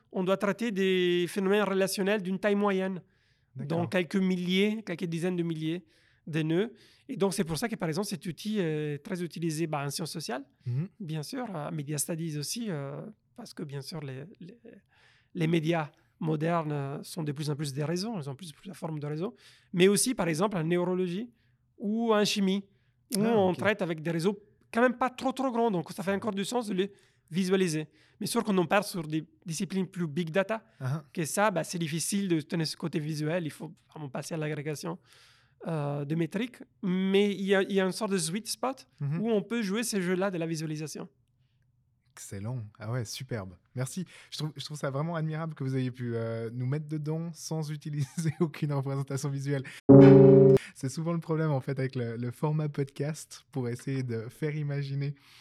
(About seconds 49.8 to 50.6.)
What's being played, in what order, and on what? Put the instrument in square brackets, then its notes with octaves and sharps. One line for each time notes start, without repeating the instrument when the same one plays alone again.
[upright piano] C#3 G3 C#4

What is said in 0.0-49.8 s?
on doit traiter des phénomènes relationnels d'une taille moyenne, D'accord. donc quelques milliers, quelques dizaines de milliers des nœuds. Et donc, c'est pour ça que, par exemple, cet outil est très utilisé bah, en sciences sociales, Mhm. bien sûr, à Media Studies aussi, euh, parce que, bien sûr, les, les, les médias modernes euh, sont de plus en plus des réseaux, ils ont plus, plus la forme de réseaux, mais aussi, par exemple, en neurologie ou en chimie, où Ah, on traite avec des réseaux quand même pas trop, trop grands, donc ça fait encore du sens de les visualiser. Mais sûr qu'on en parle sur des disciplines plus big data, Ah, que ça, bah, c'est difficile de tenir ce côté visuel. Il faut vraiment passer à l'agrégation euh, de métriques. Mais il y, a, il y a une sorte de sweet spot mhm. où on peut jouer ces jeux-là de la visualisation. Excellent. Ah ouais, superbe. Merci. Je trouve, ça vraiment admirable que vous ayez pu euh, nous mettre dedans sans utiliser aucune représentation visuelle.